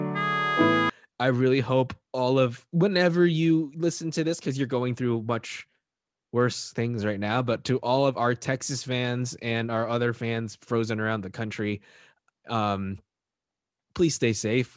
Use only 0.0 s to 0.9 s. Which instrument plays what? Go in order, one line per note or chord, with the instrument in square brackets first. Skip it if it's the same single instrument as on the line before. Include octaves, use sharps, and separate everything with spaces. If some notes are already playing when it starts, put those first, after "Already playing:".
Already playing: [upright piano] D3 F#3 A3 D4
[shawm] G#4
[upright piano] A2 E3 B3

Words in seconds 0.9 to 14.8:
I really hope all of whenever you listen to this, because you're going through much worse things right now, but to all of our Texas fans and our other fans frozen around the country, um, please stay safe.